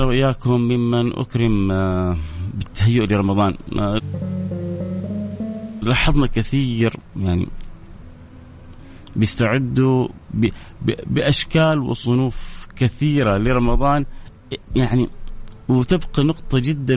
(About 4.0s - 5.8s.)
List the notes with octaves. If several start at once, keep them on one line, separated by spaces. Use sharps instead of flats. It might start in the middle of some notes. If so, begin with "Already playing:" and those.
Already playing: G2 D3
F3
F#3
F3
F#3
G3
G#3
A3